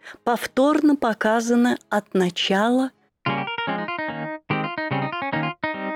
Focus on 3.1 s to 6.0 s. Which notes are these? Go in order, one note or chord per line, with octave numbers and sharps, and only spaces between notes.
C#3 G3 A#3 C#4 F4
G4
A#4
A#4
F3 G#3 C4 C#4
D#4
F4
D#4
D#3 A#3 C#4
D#3 G#3 C4 G4
F4
D#4
C#3 G3 C4 C#4
D#4
F4
C#4
D#3 A#3 C#4 D#4
F4
D#4
G3 C4